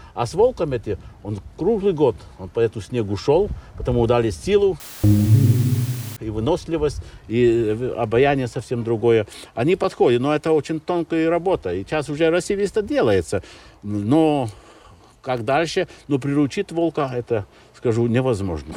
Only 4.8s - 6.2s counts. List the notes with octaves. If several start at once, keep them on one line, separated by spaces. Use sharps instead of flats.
G#2
A2
C#3
B2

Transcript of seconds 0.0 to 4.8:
А с волком эти, он круглый год, он по эту снегу шел, потому дали силу